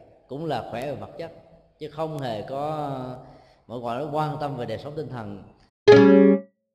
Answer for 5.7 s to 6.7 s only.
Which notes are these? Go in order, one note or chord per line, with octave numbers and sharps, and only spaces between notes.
G3 C#4 G#4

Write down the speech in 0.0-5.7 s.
cũng là khỏe về vật chất, chứ không hề có mọi gọi nó quan tâm về đời sống tinh thần.